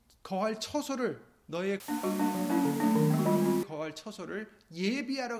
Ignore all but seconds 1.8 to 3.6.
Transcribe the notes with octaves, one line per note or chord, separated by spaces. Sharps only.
A#3 D4
G3 F#4
A#3 D4
F#3
A#3 C#4 E4
D3
F#3 A3 D4
D#3
G#3 B3
F#4
G3 F4
C4 F4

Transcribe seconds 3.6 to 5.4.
거할 처소를 예비하러